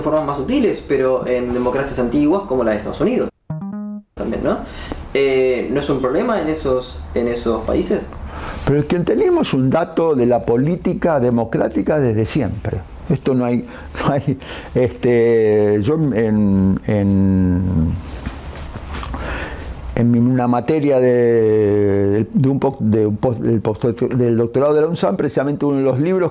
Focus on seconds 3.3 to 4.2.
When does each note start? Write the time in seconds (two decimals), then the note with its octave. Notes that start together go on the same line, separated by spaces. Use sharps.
3.50 D#3
3.61 G3
3.72 G#3